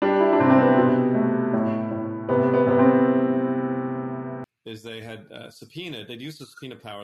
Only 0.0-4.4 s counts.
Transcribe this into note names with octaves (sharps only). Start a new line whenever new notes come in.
G3 D4
E4
D4
C3 C4
C4
B3
B2
A3
A2
A2
C3 B3
B3
C3 B3
C4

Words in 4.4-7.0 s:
is they had uh, subpoenaed. They'd used the subpoena power